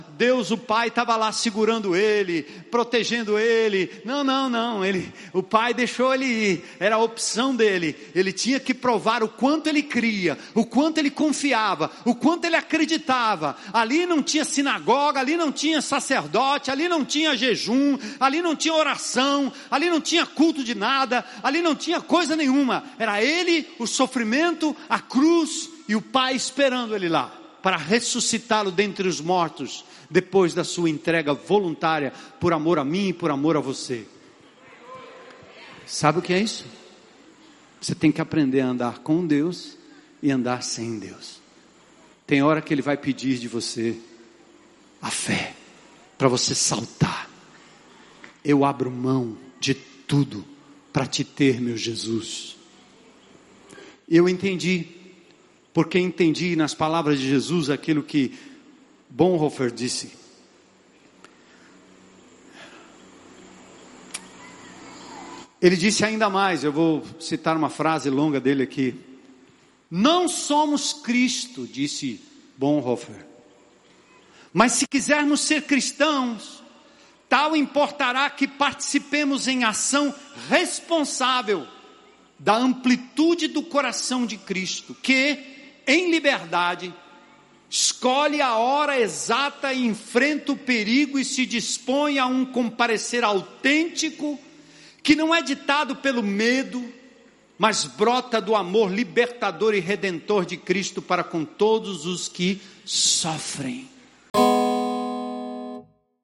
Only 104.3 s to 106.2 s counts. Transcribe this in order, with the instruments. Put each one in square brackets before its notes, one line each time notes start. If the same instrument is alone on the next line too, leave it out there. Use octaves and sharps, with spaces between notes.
[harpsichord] G#3 B3